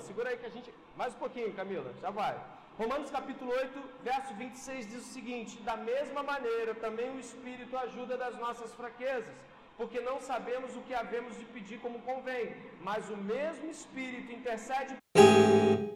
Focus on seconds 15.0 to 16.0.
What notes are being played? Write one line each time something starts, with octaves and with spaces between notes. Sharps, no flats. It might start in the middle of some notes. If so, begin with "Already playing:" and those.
A1 G#2 G4 G#4 G#5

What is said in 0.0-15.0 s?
Segura aí que a gente mais um pouquinho, Camila, já vai. Romanos capítulo 8, verso 26 diz o seguinte: Da mesma maneira, também o Espírito ajuda das nossas fraquezas porque não sabemos o que havemos de pedir como convém, mas o mesmo Espírito intercede